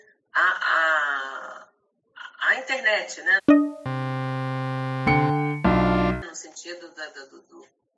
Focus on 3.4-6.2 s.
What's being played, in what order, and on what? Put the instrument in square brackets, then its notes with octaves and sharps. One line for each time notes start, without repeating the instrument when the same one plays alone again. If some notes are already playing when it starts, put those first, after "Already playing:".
[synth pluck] D4 D#5
[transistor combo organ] C3
[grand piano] D3 G5 C#7
[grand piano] B1 [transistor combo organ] D4 F4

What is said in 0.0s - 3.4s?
a, a, a internet, né?